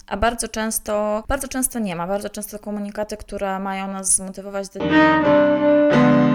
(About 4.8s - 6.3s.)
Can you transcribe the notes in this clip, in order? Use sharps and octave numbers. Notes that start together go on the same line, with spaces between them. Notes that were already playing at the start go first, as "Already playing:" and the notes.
Already playing: F2 D#3 G3 D4
D#4
C3 G3 C4 D4
D4
D3 F3 G#3 B3